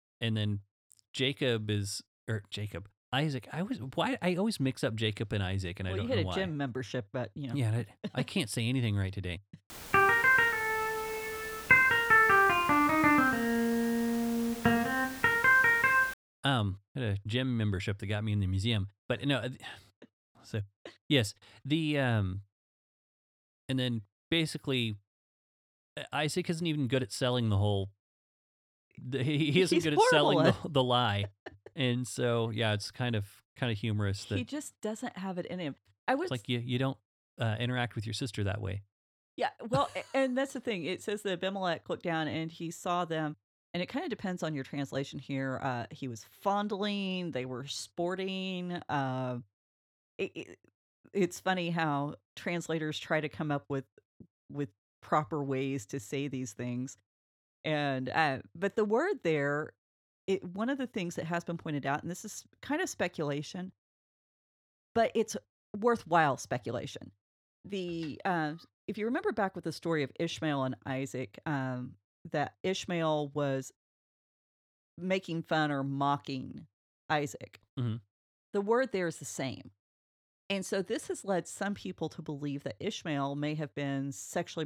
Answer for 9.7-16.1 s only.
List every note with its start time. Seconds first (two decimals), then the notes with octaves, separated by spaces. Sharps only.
9.94 G4
10.09 A#4
10.24 C5
10.38 A#4
10.53 A4
11.71 C5
11.91 A#4
12.10 A4
12.30 G4
12.50 F4
12.69 D4
12.89 D#4
13.04 D4
13.18 C4
13.33 A#3
14.65 A#3
14.85 C4
15.24 A#4
15.44 C5
15.64 A#4
15.84 C5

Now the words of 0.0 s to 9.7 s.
and then Jacob is or Jacob Isaac. I was why I always mix up Jacob and Isaac, and well, I you don't hit know a why. gym membership, but you know. Yeah, I, I can't say anything right today.